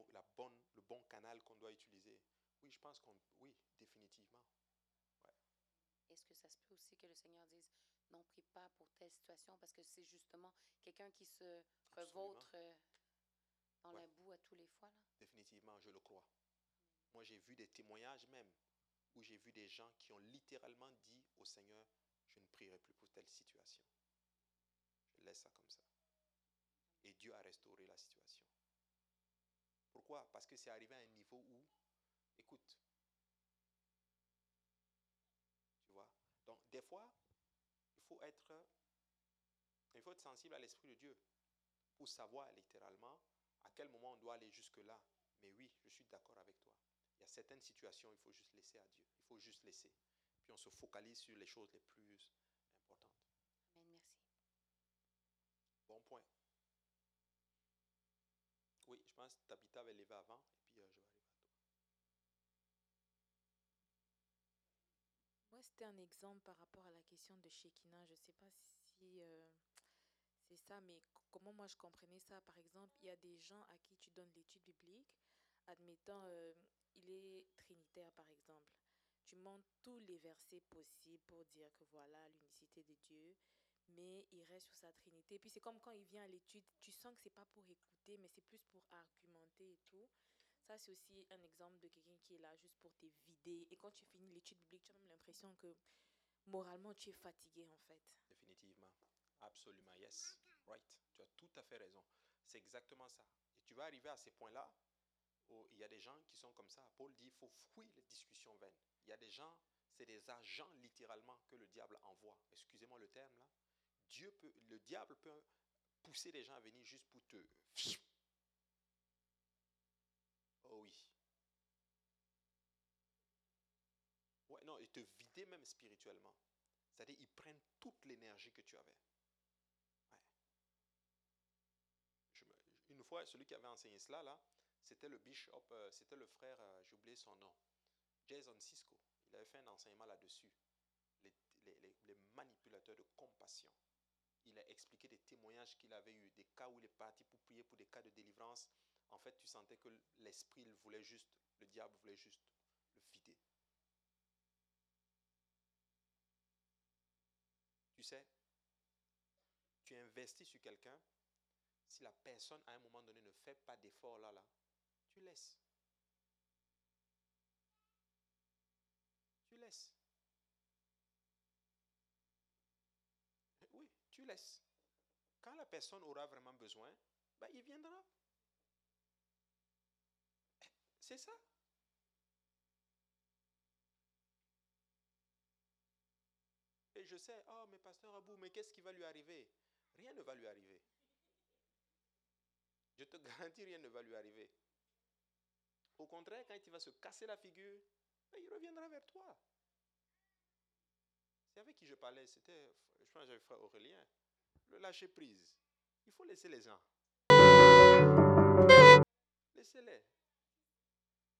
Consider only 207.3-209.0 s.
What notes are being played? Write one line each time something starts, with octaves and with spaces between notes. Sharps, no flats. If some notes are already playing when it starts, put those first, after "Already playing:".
Already playing: D3 G3 B4
F#2
F#2
F#3
D3
G2
G2
F#3
C5
D3 B4